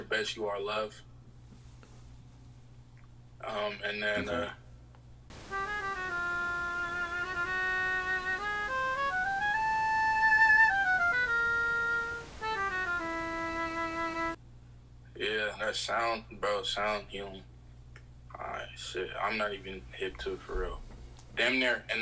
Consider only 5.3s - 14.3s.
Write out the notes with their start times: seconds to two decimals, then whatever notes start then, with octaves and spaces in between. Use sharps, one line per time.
5.51 G4
5.66 G#4
5.81 G4
5.95 F#4
6.09 F4
7.24 F#4
7.34 F4
7.45 F#4
8.39 G#4
8.69 C5
8.96 C#5
9.11 F#5
9.25 G5
9.40 G#5
9.54 A5
10.69 G5
10.84 F#5
10.99 F5
11.13 B4
11.27 A#4
12.42 A4
12.56 G4
12.70 F#4
12.85 F4
12.99 E4
14.14 E4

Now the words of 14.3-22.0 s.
yeah, that sound, bro, sound healing. Alright, shit, I'm not even hip to it for real. Damn near, and